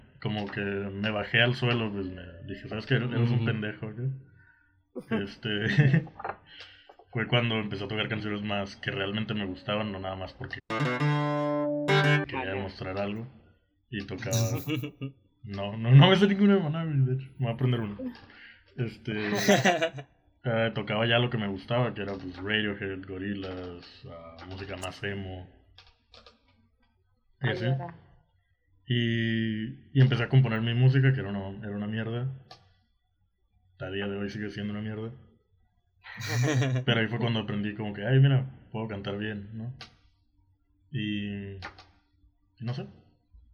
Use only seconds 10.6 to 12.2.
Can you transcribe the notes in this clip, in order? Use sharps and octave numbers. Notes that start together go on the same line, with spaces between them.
A2
D3
B2
D3
D3 G3
D3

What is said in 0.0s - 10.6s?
como que me bajé al suelo, pues me dije, ¿sabes qué? Eres un pendejo, ¿qué? Este, fue cuando empecé a tocar canciones más que realmente me gustaban, no nada más porque